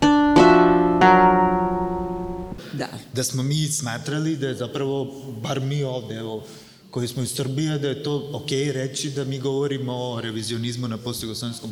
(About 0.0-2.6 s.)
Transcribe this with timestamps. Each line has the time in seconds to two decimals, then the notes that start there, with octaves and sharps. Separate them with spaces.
0.02 D4 D5
0.36 F3 F#4 E5
1.01 F#3 A#4